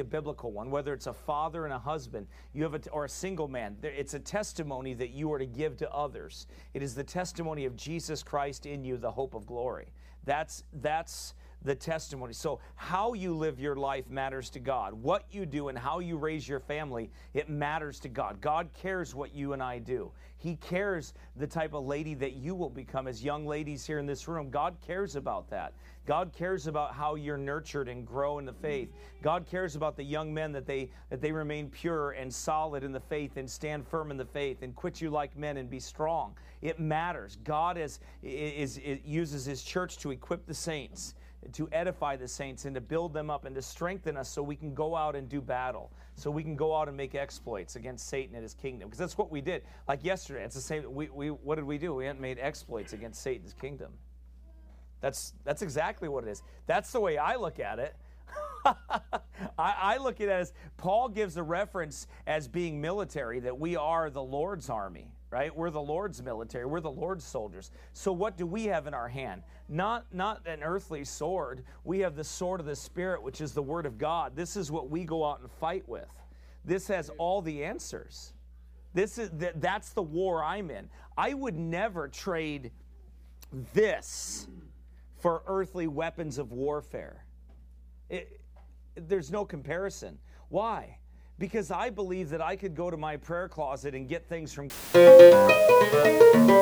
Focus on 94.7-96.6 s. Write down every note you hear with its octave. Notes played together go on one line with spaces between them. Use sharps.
F3
C#4
F3
G2
D#5
B4
G#3
D3
D#4
A#4
D#2
G3